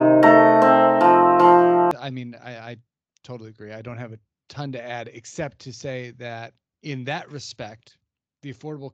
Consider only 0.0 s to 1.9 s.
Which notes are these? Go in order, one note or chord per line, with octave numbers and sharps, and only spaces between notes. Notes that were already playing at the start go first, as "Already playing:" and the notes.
Already playing: C3 D#3 D#4
A3 A#5
C4
F3
F3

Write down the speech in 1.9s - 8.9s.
I mean, I, I totally agree. I don't have a ton to add except to say that in that respect, the Affordable